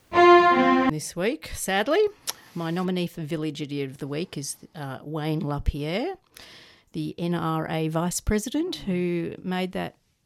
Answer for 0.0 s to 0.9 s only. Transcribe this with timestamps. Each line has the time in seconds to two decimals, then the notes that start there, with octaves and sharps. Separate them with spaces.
0.13 F4
0.53 C4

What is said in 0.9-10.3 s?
this week, sadly. My nominee for Village Idiot of the Week is uh, Wayne LaPierre, the NRA Vice President, who made that